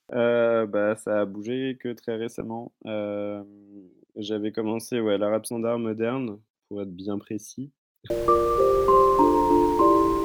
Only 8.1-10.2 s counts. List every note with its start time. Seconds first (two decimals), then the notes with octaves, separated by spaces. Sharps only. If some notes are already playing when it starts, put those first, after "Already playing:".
Already playing: F4 A#4 D5
8.28 F4 A#4 D5 D6
8.58 G4 C5
8.88 G4 C5 C6
9.19 D4 F4 A4 A#5
9.49 D4 F4 A4
9.79 E4 G4 D5 C6